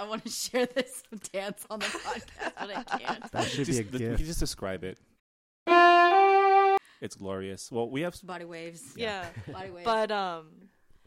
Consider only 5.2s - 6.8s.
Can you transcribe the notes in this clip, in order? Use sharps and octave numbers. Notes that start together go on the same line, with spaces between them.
F4
G4